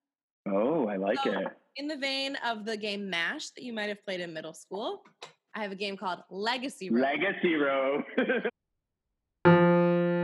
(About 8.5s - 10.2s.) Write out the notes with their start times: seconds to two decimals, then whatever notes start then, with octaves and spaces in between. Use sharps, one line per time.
9.45 F3